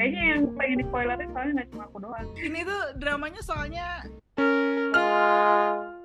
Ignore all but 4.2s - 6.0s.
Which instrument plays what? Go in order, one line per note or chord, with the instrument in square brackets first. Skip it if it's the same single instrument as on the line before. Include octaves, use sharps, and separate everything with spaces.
[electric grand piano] C#4 [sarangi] A#4
[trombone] G#3 [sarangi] F4 [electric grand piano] F6